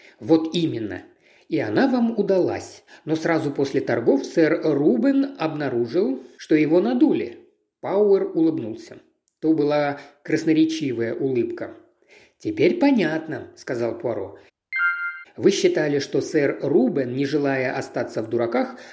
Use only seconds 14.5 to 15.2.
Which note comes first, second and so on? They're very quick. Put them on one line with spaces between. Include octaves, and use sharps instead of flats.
C7 G6 F6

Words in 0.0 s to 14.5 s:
Вот именно. И она вам удалась. Но сразу после торгов сэр Рубен обнаружил, что его надули. Пауэр улыбнулся. То была красноречивая улыбка. «Теперь понятно»,– сказал Пуаро.